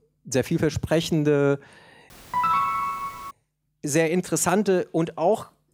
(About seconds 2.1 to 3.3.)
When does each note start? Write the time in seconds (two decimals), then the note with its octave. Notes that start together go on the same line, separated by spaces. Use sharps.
2.34 B5
2.44 E6
2.53 C#6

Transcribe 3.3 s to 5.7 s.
sehr interessante und auch